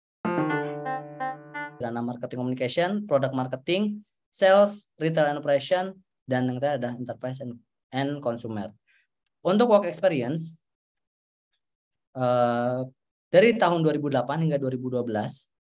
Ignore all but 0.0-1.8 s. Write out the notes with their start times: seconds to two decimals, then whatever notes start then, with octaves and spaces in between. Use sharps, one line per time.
0.25 F3
0.38 D#3
0.49 D3 D4
0.85 C4
1.20 C4
1.54 D4